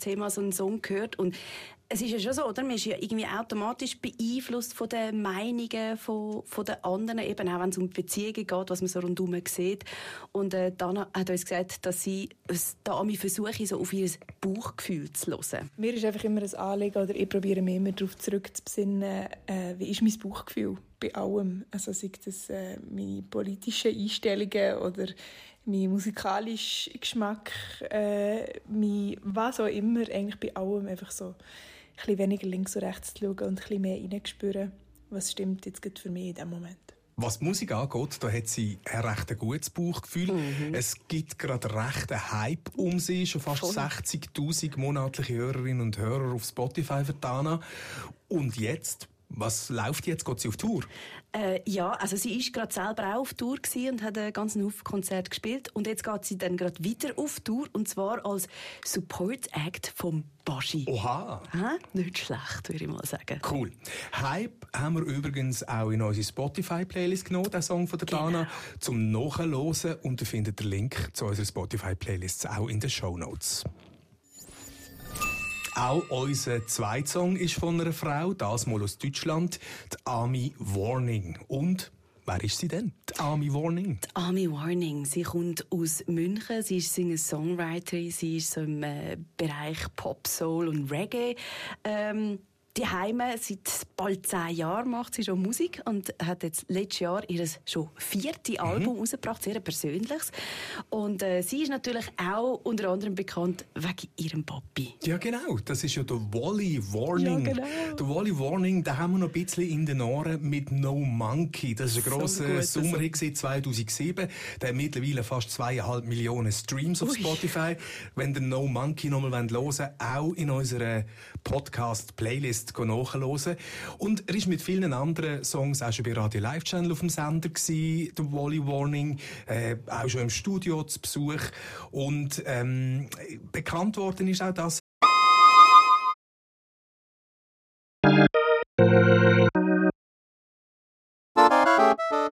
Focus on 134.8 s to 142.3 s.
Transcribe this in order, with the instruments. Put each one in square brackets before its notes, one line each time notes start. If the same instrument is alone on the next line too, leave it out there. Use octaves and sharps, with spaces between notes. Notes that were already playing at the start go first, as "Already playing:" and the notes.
[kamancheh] C6 D#6
[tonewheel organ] D3 G3 D#4 F5 G#5
A#4 D#5
A2 F3 A#4 C5 F#5
F#3 D#4
[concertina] A#3 D4 F4 A4 A5 E6
C4 D#4 D5 F5 G#5 C6
E4 C#5 F5 F#6
A3 C#4 G4 G#4 E5 G5
E5
D4 A4 D#5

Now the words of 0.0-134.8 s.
Thema so einen Song gehört. Und es ist ja schon so, oder? Man ist ja irgendwie automatisch beeinflusst von den Meinungen von, von den anderen, eben auch wenn es um Beziehungen geht, was man so rundherum sieht. Und äh, Dana hat uns gesagt, dass sie es da an versuche, so auf ihr Bauchgefühl zu hören. Mir ist einfach immer ein Anliegen, oder ich probiere mich immer darauf zurückzubesinnen, äh, wie ist mein Bauchgefühl bei allem. Also sei das äh, meine politischen Einstellungen oder mein musikalischer Geschmack, äh, mein, was auch immer, eigentlich bei allem einfach so bisschen weniger links und rechts zu schauen und ein bisschen mehr reinzuspüren, was stimmt jetzt gerade für mich in diesem Moment. Was die Musik angeht, da hat sie ein recht gutes Bauchgefühl. Es gibt gerade recht einen Hype um sie, schon fast Voll. 60'000 monatliche Hörerinnen und Hörer auf Spotify Dana. Und jetzt, was läuft jetzt? Geht sie auf Tour? Äh, ja, also sie ist gerade selber auch auf Tour und hat einen ganzen Haufen Konzert gespielt. Und jetzt geht sie dann gerade wieder auf Tour und zwar als Support Act vom Baschi. Oha! Hä? Nicht schlecht, würde ich mal sagen. Cool. Hype haben wir übrigens auch in unsere Spotify-Playlist genommen, den Song von der Dana, Genau. zum Nachhören. Und ihr findet den Link zu unserer Spotify-Playlist auch in den Show Notes. Auch unser zweiter Song ist von einer Frau, das mal aus Deutschland, die Ami Warning. Und wer ist sie denn? Die Ami Warning. Ami Warning, sie kommt aus München, sie ist Singer-Songwriterin, sie ist so im äh, Bereich Pop, Soul und Reggae. Ähm, die Heime seit bald zehn Jahren macht sie schon Musik und hat jetzt letztes Jahr ihr schon vierte Album rausgebracht, sehr persönliches. Und äh, sie ist natürlich auch unter anderem bekannt wegen ihrem Papi. Ja, genau. Das ist ja der Wally Warning. Ja, genau. Der Wally Warning, den haben wir noch ein bisschen in den Ohren mit No Monkey. Das ist ein So grosser guter Sommerhit gewesen, 2007. Der hat mittlerweile fast zweieinhalb Millionen Streams auf Ui. Spotify. Wenn ihr No Monkey nochmal hören wollt, auch in unserer Podcast-Playlist nachhören. Und er ist mit vielen anderen Songs auch schon bei Radio Live Channel auf dem Sender gewesen, der Wally Warning, äh, auch schon im Studio zu Besuch. Und ähm, bekannt worden ist auch, dass